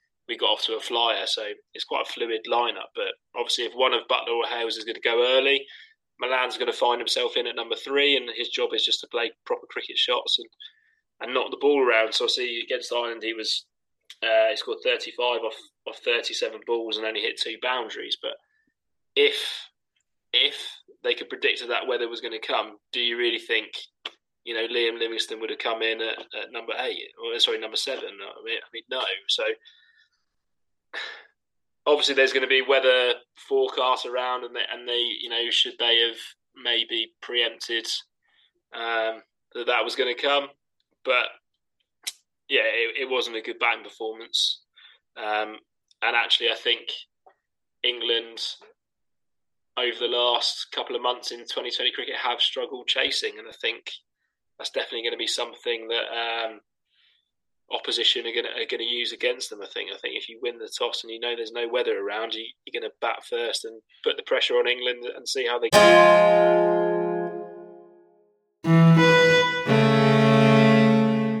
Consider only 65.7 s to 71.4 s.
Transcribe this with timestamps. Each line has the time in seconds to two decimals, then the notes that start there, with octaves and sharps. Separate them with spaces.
65.73 F3 G#3 F4
68.66 E3
69.00 B4
69.66 C#3 A3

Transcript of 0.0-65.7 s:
we got off to a flyer. So it's quite a fluid lineup. But obviously, if one of Buttler or Hales is going to go early, Malan's going to find himself in at number three, and his job is just to play proper cricket shots and and knock the ball around. So see against Ireland, he was uh, he scored 35 off off 37 balls and only hit two boundaries. But if if they could predict that weather was going to come, do you really think you know Liam Livingstone would have come in at, at number eight or sorry number seven? I mean, I mean no. So obviously there's going to be weather forecasts around, and they, and they you know should they have maybe preempted um, that that was going to come, but yeah, it, it, wasn't a good batting performance. Um, and actually, I think England over the last couple of months in 2020 cricket have struggled chasing, and I think that's definitely going to be something that um, opposition are going to are going to use against them. I think. I think if you win the toss and you know there's no weather around, you, you're going to bat first and put the pressure on England and see how they